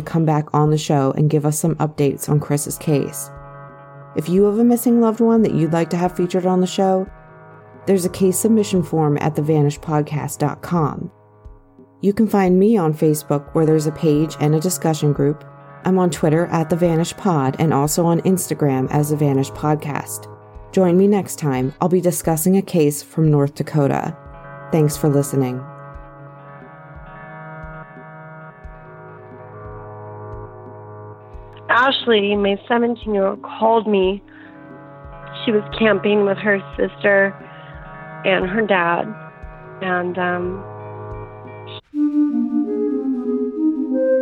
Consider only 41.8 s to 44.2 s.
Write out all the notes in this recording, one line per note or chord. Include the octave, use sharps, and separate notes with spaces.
D4
D4
A#3
D4
G#4
C4
B3
G#4
D#4
C4
C5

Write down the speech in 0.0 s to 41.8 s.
come back on the show and give us some updates on Chris's case. If you have a missing loved one that you'd like to have featured on the show, there's a case submission form at thevanishedpodcast.com. You can find me on Facebook where there's a page and a discussion group. I'm on Twitter at The Vanish Pod and also on Instagram as The Vanish Podcast. Join me next time. I'll be discussing a case from North Dakota. Thanks for listening. Ashley, my 17 year old, called me. She was camping with her sister and her dad. And um,